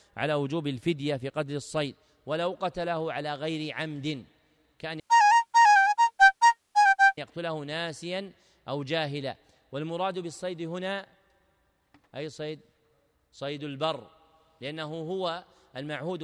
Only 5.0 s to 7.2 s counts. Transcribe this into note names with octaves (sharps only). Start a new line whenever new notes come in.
A#5
G#5
A#5
A#5
G#5
G5
G#5
A#5
G5
A#5
G#5
G5
G5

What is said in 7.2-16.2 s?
يقتله ناسيا أو جاهلا. والمراد بالصيد هنا أي صيد؟ صيد البر لأنه هو المعهود